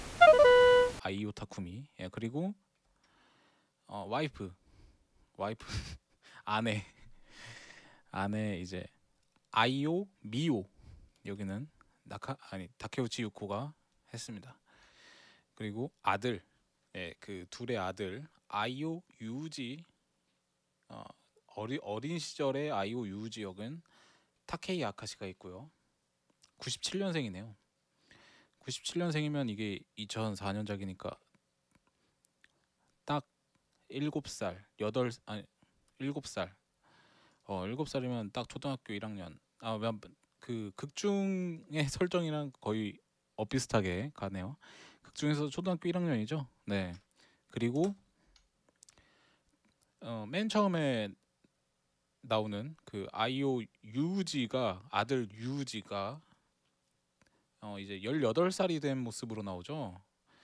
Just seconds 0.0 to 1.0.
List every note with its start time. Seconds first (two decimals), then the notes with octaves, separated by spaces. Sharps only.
0.21 F5
0.27 D#5
0.33 B4
0.39 D5
0.44 B4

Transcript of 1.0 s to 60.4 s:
아이오 타쿠미. 예, 그리고 어, 와이프, 와이프 아내. 안에 이제 아이오 미오 여기는 나카 아니 다케우치 유코가 했습니다. 그리고 아들 예, 그 둘의 아들 아이오 유지 어, 어리, 어린 시절의 아이오 유지 역은 타케이 아카시가 있고요. 97년생이네요. 97년생이면 이게 2004년작이니까 딱 7살, 8 아니 7살. 어, 7살이면 딱 초등학교 1학년. 아, 그 극중의 설정이랑 거의 엇비슷하게 가네요. 극 중에서 초등학교 1학년이죠. 네. 그리고 어, 맨 처음에 나오는 그 아이오 유지가 아들 유지가 어 이제 18살이 된 모습으로 나오죠.